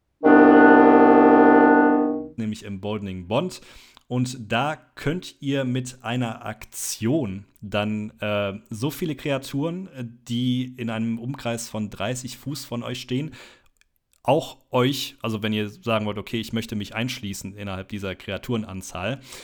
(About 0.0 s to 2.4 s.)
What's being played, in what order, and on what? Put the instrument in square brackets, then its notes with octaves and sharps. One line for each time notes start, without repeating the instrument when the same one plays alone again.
[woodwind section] C2 D#3 B3 D4